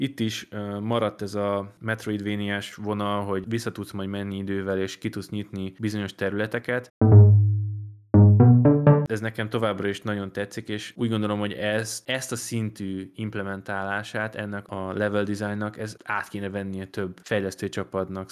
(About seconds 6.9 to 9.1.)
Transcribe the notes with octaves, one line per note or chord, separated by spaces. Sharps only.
A2
G#2
G#2
B2
D3
D3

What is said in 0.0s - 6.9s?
Itt is uh, maradt ez a Metroidvania-s vonal, hogy vissza tudsz majd menni idővel, és ki tudsz nyitni bizonyos területeket.